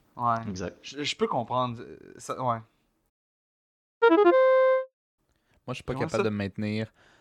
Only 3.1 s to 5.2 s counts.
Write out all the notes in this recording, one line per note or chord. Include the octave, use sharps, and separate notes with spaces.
A#4
E4
G#4
F4
C5